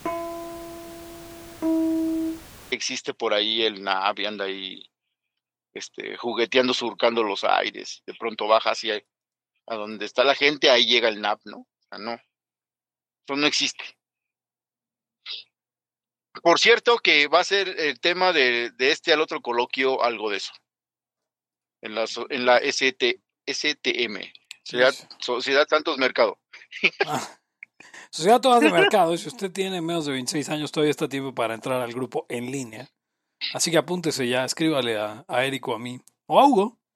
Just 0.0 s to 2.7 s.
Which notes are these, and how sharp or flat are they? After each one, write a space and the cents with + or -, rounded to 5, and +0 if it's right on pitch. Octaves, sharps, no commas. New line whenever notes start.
E4 +40
E4 -35